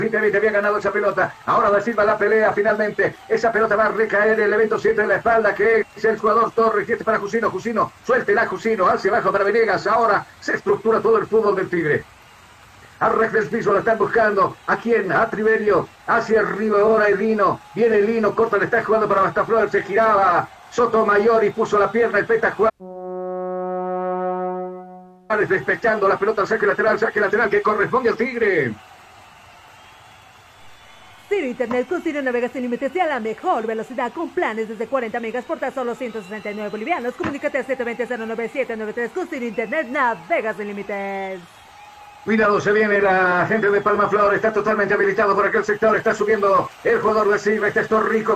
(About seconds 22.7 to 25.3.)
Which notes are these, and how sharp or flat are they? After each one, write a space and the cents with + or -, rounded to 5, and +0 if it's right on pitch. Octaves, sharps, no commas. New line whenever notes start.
F#3 -20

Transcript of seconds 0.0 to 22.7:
Rita había ganado esa pelota. Ahora da Silva la pelea finalmente. Esa pelota va a recaer. El evento 7 en la espalda que es el jugador Torres. Y este para Jusino. Jusino, suéltela Jusino. Hacia abajo para Venegas. Ahora se estructura todo el fútbol del Tigre. A del piso la están buscando. ¿A quién? A Triverio. Hacia arriba ahora el Lino. Viene el Lino. Corta, le está jugando para Bastaflor. Se giraba. Sotomayor y puso la pierna el Peta